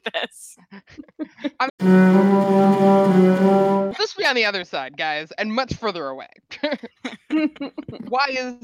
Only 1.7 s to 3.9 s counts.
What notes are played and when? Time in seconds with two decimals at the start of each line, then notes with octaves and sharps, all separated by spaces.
1.82 F#3
2.13 G3
2.46 G3
2.78 G3
3.09 F#3
3.41 G3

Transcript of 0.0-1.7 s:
this. I'm